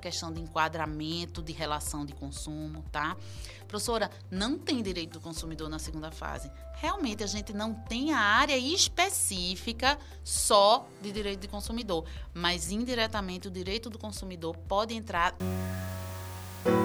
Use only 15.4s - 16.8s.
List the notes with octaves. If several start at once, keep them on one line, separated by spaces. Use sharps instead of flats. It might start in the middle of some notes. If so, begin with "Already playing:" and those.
Already playing: F#2 F#3
A2 F#3 B4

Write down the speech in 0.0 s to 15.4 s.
questão de enquadramento, de relação de consumo, tá? Professora, não tem direito do consumidor na segunda fase. Realmente a gente não tem a área específica só de direito de consumidor, mas indiretamente o direito do consumidor pode entrar